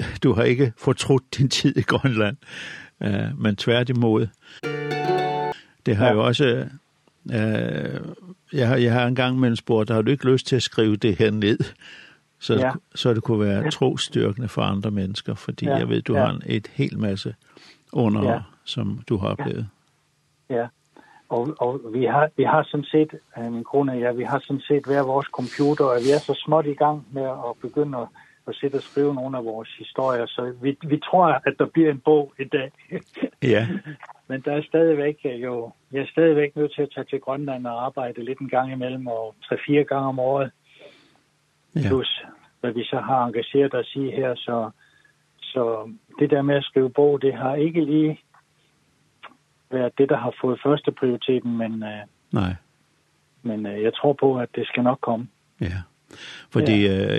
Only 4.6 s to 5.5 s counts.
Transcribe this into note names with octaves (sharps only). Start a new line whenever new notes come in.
D3 A#4 D5
F#5 A5
F#3 A3
F#5 A5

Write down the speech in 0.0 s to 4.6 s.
du har ikke fortrudt din tid i Grønland, øh, men tværtimod.